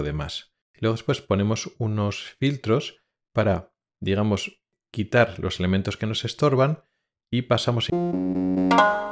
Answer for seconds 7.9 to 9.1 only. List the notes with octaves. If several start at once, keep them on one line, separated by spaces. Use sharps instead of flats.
F3
F#2
F#2
F#2
A#3
G#3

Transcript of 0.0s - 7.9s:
demás. Luego después ponemos unos filtros para, digamos, quitar los elementos que nos estorban y pasamos